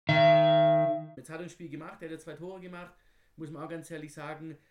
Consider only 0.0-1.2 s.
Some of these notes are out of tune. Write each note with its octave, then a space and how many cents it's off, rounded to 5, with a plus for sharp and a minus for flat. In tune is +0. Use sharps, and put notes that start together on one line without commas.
D#3 +0 E5 +35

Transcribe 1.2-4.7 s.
Jetzt hat er ein Spiel gemacht, er hat zwei Tore gemacht, muss man auch ganz ehrlich sagen.